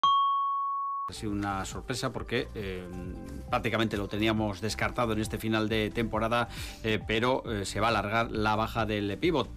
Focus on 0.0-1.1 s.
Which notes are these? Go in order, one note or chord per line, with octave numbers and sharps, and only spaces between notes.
C#6